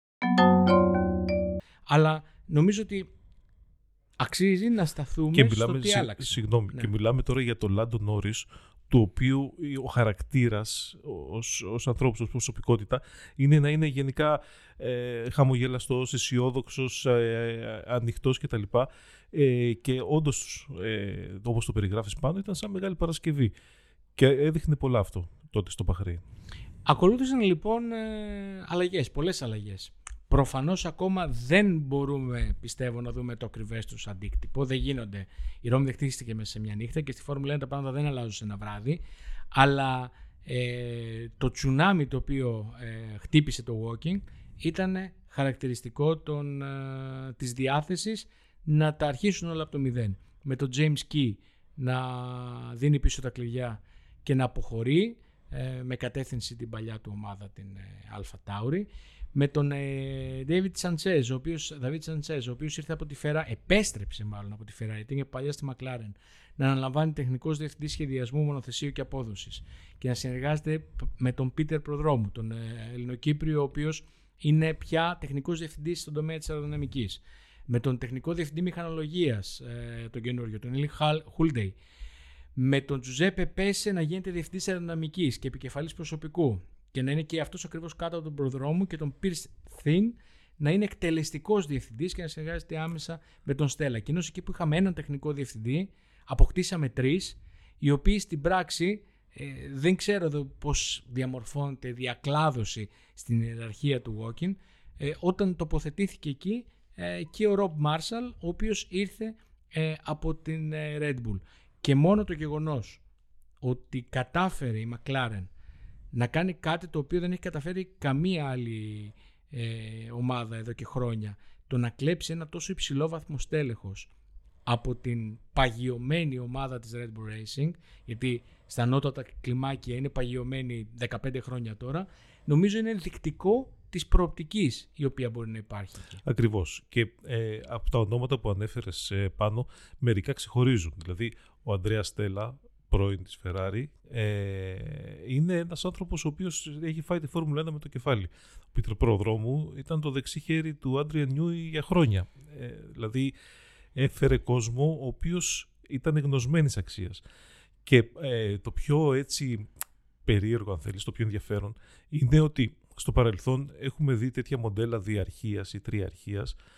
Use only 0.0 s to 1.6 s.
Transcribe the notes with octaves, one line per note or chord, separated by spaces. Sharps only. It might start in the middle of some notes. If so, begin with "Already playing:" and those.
F#3 A#3 B3
F#2 F#3 F#4 C5 A5 D#6
D#2 F4 C#5 D5 C6
D#2
D5